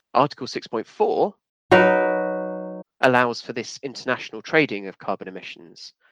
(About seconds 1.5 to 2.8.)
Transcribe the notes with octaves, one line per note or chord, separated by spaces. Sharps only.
F#3 D#4 A#4 B4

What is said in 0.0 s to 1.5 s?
Article 6.4